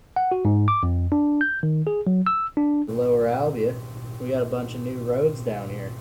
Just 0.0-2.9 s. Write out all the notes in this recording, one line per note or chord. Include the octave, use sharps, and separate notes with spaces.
F#5
F#4
G#2
D6
F2
D4
G6
D#3
G#4
F#3
E6
D4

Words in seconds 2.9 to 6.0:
Lower Albia. We got a bunch of new roads down here.